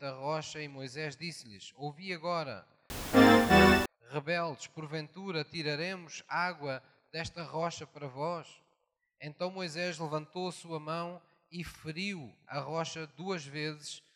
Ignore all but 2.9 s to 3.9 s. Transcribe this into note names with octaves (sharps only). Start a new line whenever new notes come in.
G#2 A#3 C4 A6
E2 G3 F#4 A6 E7